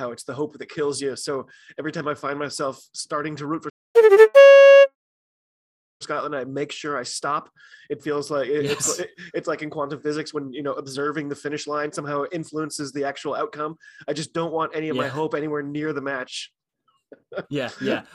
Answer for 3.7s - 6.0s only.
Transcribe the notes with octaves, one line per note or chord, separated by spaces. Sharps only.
A#4
A4
G4
A4
C#5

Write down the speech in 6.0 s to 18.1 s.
Scotland, I make sure I stop. It feels like it, yes. it's it, it's like in quantum physics when you know observing the finish line somehow influences the actual outcome. I just don't want any of yeah. my hope anywhere near the match. yeah, yeah.